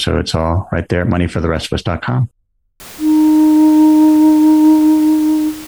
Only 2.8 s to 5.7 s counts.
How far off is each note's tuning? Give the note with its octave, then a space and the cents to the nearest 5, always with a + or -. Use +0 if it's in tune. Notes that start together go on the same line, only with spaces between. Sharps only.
D#4 -15